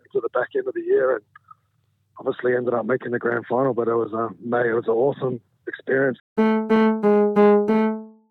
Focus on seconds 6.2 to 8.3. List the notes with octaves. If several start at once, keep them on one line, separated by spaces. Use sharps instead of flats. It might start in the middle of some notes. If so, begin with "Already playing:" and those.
A3
A3
G#3
G#3
A3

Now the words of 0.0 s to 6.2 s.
into the back end of the year, and obviously ended up making the grand final. But it was uh, May, it was an awesome experience